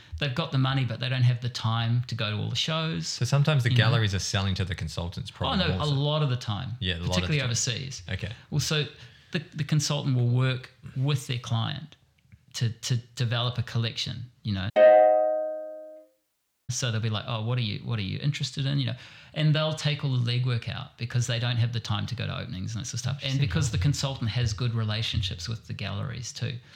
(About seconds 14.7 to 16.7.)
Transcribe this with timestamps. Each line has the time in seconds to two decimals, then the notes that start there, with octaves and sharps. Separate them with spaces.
14.76 D#4 C5 D#5 F#5